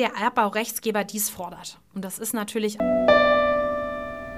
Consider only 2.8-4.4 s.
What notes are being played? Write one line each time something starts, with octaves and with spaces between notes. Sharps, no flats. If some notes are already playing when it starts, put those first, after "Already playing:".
Already playing: F#3 B3 D4 E5
D5